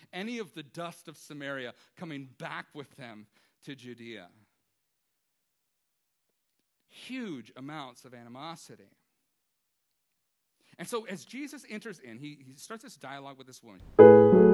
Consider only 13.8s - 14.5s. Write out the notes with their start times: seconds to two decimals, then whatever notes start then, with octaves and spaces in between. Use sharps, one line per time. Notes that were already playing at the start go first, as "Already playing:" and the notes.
13.99 A2 G#4 B4
14.32 F#3 A3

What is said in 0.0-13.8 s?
any of the dust of Samaria coming back with them to Judea. Huge amounts of animosity. And so, as Jesus enters in, he, he starts this dialogue with this woman.